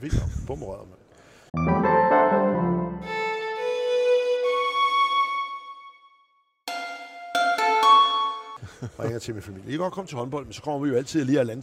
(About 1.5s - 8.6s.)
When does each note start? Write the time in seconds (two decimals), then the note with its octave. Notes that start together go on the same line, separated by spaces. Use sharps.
1.54 E2 D6
1.66 F2 F#3 G3 A3 G4 B5
1.84 A4 C5 A5 A#5
2.11 D4 A4 C5 E5 F#5
2.31 G3 C5
2.53 C#2 F3 B5
3.04 A4
3.58 B4
4.45 C#6
6.68 F5
7.35 F5
7.58 A4
7.83 C#6